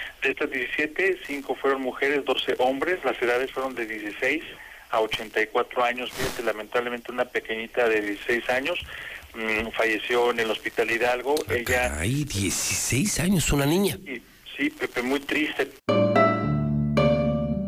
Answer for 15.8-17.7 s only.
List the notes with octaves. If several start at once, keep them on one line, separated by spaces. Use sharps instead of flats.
A2 G3 D4 F4 D5
E5
D2 D3 A3
D2 C3 E3 A#3 D5
G3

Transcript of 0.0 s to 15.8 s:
De estas 17, 5 fueron mujeres, 12 hombres, las edades fueron de 16 a 84 años, fíjate, lamentablemente una pequeñita de 16 años, Mm, falleció en el hospital Hidalgo. Ella. Hay 16 años, una niña. Sí, Pepe, muy triste.